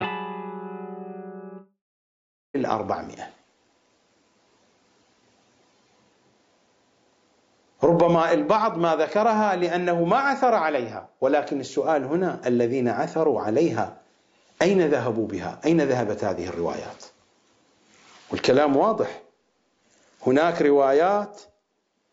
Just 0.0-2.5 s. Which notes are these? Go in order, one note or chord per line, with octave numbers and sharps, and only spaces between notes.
F#3 G3 G#4 A5 B5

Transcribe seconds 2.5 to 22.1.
الأربعمائة. ربما البعض ما ذكرها لأنه ما عثر عليها ولكن السؤال هنا الذين عثروا عليها أين ذهبوا بها؟ أين ذهبت هذه الروايات؟ والكلام واضح. هناك روايات